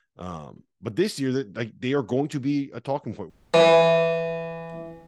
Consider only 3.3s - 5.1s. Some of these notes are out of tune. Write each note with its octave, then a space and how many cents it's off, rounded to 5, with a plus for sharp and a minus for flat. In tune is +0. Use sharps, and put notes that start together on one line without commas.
E3 +5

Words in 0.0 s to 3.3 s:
Um, but this year, that like they are going to be a talking point.